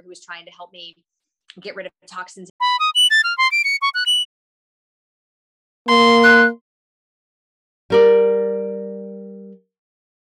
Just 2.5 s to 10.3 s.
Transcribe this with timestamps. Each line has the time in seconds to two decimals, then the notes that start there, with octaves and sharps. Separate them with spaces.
2.60 B5
2.79 D#6
2.95 F#7
3.10 A6
3.24 F6
3.38 C6
3.51 D7
3.64 C#7
3.82 C#6
3.94 F#6
4.06 F#7
5.88 A#3 C6
6.24 F#6
7.90 G3 A#4 D5